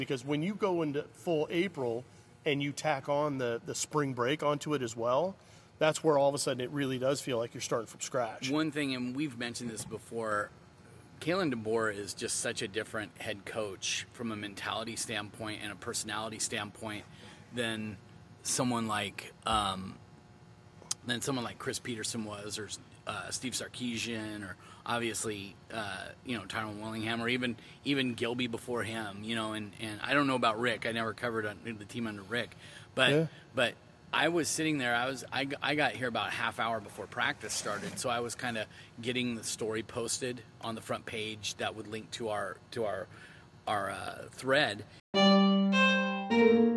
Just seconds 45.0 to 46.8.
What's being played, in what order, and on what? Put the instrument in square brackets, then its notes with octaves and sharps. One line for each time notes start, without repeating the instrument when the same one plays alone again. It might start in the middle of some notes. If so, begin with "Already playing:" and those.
[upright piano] G3 [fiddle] D5
[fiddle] C5
[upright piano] A#3 [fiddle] A#4
[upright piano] A3
A#3